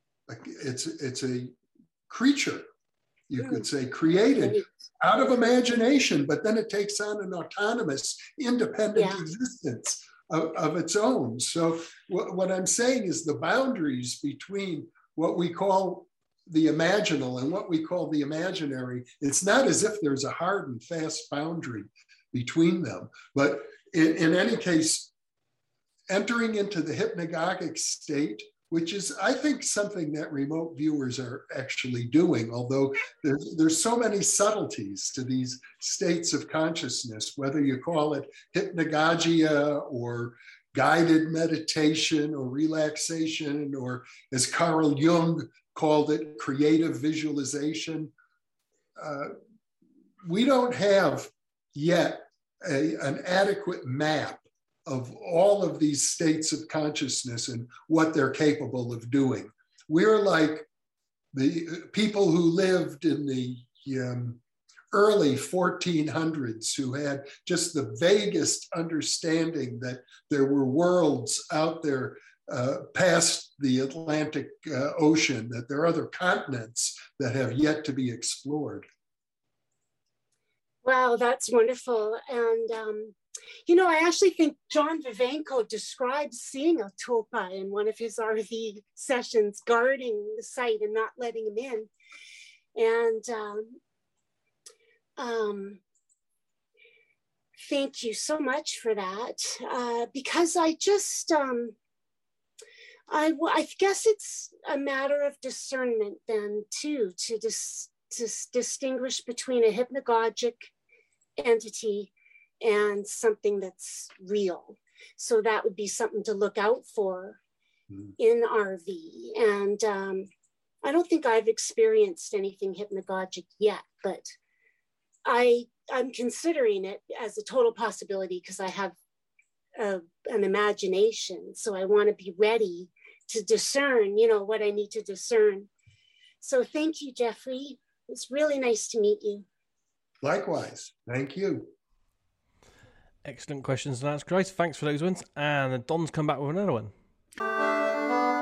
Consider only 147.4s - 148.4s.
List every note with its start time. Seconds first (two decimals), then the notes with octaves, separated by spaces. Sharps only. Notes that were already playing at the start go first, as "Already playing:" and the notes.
Already playing: A3 G4
147.58 D4 E5
147.84 D4
148.08 B3